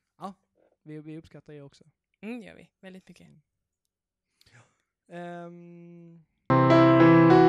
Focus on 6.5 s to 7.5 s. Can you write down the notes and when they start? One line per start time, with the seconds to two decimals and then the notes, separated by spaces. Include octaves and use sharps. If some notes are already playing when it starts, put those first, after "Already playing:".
Already playing: C3 E3 C4
6.70 E4
7.00 E3
7.30 F#4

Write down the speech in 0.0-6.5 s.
Ja, vi, vi uppskattar er också. Mm, gör vi. Väldigt mycket. Mm. Um,